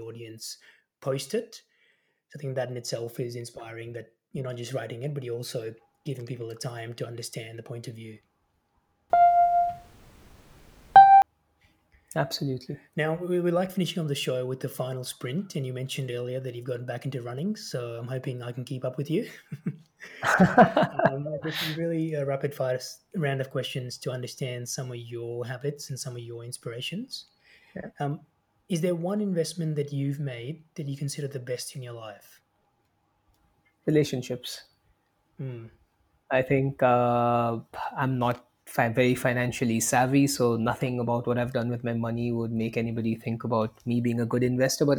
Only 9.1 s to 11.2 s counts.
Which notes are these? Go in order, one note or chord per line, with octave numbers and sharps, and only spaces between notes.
F5
G5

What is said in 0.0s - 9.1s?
audience post it. I think that in itself is inspiring that you're not just writing it, but you're also giving people the time to understand the point of view.